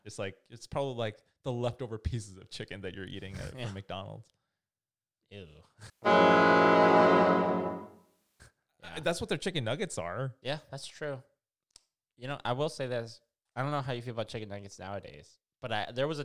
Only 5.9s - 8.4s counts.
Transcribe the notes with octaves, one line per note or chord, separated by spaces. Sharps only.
F#2 A2 F3 F#3 G#3 E4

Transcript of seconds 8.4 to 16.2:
Yeah. That's what their chicken nuggets are. yeah, that's true. You know, I will say this. I don't know how you feel about chicken nuggets nowadays, but I there was a